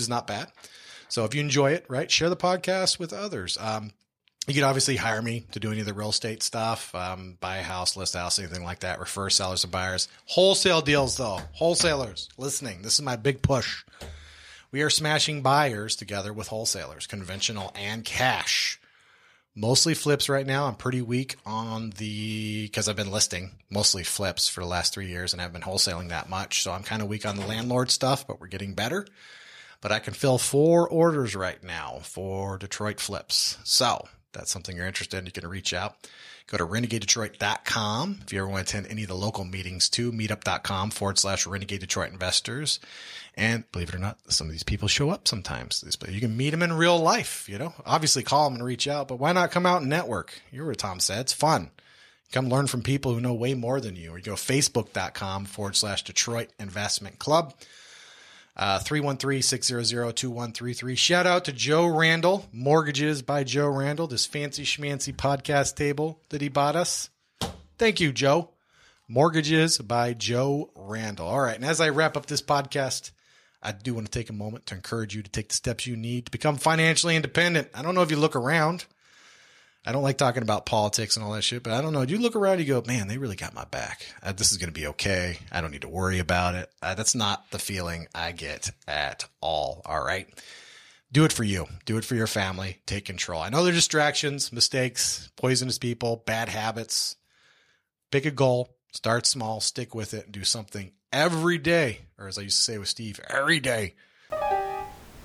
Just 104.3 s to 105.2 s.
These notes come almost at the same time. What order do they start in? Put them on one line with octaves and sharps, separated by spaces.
D#5 D5 G#5 G5 G4